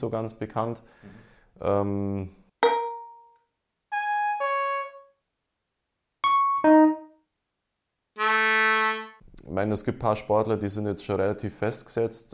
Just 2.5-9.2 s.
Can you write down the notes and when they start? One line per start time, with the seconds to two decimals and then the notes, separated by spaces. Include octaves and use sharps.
2.63 A#4
3.92 G#5
4.41 C#5
6.24 C#6
6.64 D#4
8.19 A3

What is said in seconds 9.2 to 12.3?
ich meine, es gibt ein paar Sportler, die sind jetzt schon relativ festgesetzt.